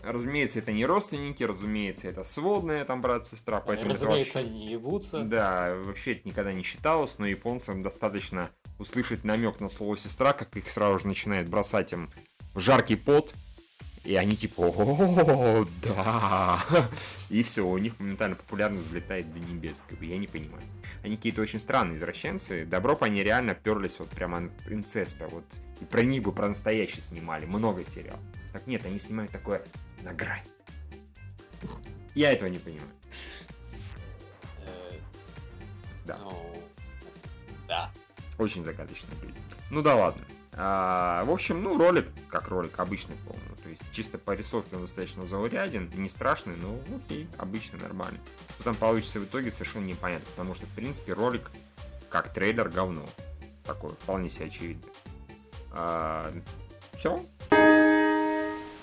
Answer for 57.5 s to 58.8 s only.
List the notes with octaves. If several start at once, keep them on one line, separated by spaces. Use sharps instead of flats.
D#4 G#4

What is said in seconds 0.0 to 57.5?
Разумеется, это не родственники, разумеется, это сводные там брат-сестра, поэтому это Разумеется, вообще- они ебутся. Да, вообще это никогда не считалось, но японцам достаточно услышать намек на слово сестра, как их сразу же начинает бросать им в жаркий пот, и они типа, о, да, и все, у них моментально популярность взлетает до небес, как бы, я не понимаю. Они какие-то очень странные извращенцы, добро бы они реально перлись вот прямо от инцеста, вот, и про них бы про настоящий снимали, много сериалов. Так нет, они снимают такое на грань. Я этого не понимаю. Э, Да. Ну, да. Очень загадочные люди. Ну да ладно. А, в общем, ну, ролик, как ролик, обычный полный. То есть, чисто по рисовке он достаточно зауряден, не страшный, но окей, обычный, нормальный. Что там получится в итоге, совершенно непонятно, потому что, в принципе, ролик, как трейлер, говно. Такое, вполне себе очевидно. все,